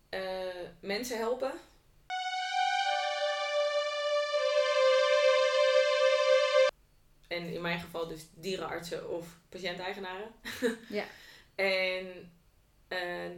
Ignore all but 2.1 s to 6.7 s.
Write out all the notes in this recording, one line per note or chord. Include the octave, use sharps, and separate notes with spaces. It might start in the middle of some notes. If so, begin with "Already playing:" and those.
Already playing: F#5
G5
D5
C5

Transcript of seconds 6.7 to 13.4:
En in mijn geval dus dierenartsen of patiënteigenaren. Ja. En eh,